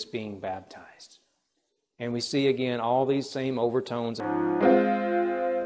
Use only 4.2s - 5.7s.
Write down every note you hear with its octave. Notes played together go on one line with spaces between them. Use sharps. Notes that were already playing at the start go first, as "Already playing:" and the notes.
Already playing: G#2 F3 C#4
G#3 C4 F4